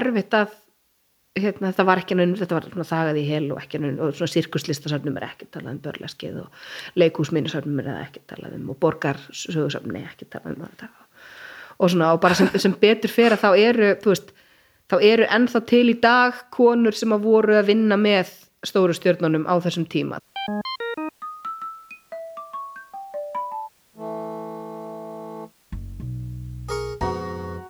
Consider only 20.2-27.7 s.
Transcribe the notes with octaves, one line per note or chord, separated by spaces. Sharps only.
G5
G#3
C6
A#4
D#4
D#6
E6
E6
D#7
E5
D6
C#6
G6
G5
D5
B5
A5
E3 A3
F#1
B1
G#4 A#4 C#6
F2 G#2 B2 F#4 F#5 A#5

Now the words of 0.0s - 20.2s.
erfitt að hérna, þetta var ekki nönn, þetta var svona þagað í hel og ekki nönn, og svona sirkuslistasöfnum er ekki talað um börleskið og leikhúsminnisöfnum er ekki talað um og borgarsögusöfnum er ekki talað um þetta og svona, og bara sem, sem betur fyrir þá eru, veist þá eru ennþá til í dag konur sem að voru að vinna með stóru stjörnunum á þessum tíma.